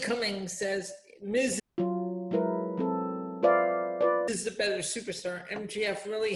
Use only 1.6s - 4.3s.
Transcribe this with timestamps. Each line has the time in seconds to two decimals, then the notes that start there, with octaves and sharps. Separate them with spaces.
1.78 F#3 F4
2.31 F#3 G#3 E4 A#4 B4
2.77 F#3 C4 A4
3.43 F4 B4 C5 D5 E5 F5
4.01 F4 B4 D5